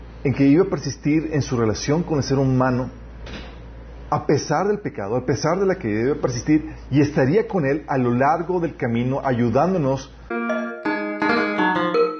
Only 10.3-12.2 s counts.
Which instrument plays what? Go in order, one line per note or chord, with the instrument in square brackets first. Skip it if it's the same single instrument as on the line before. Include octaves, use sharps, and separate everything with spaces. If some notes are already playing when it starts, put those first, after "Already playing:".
Already playing: [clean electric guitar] A#3 [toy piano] F4
[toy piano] D#5
[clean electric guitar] G#3 [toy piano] D#4
[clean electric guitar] G#3 [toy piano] D#4
[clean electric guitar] A#3
G#3
[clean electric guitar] F#3 [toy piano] D#4
[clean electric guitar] F3
[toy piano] A#4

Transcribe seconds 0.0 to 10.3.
en que iba a persistir en su relación con el ser humano a pesar del pecado, a pesar de la que debe persistir, y estaría con Él a lo largo del camino, ayudándonos